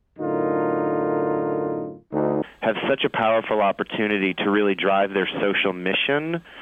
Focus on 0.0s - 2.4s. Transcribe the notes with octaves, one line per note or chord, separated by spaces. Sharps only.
F#2 A2 D3 D#4 F4 A#4
D2 D#4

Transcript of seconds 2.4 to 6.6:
have such a powerful opportunity to really drive their social mission